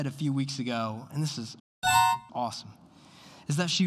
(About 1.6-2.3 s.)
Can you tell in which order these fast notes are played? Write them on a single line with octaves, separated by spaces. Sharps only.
F#5 A5 C6 A#5